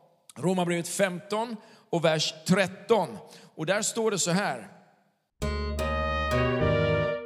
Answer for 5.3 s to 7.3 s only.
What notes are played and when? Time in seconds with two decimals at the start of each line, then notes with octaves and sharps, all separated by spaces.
5.42 D2 G#3
5.79 D#2 D#5
6.31 B2 G4 C#5
6.61 E2 G#2 D#3 A#4 D5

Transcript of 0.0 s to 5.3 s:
Romarbrevet 15 och vers 13. Och där står det så här.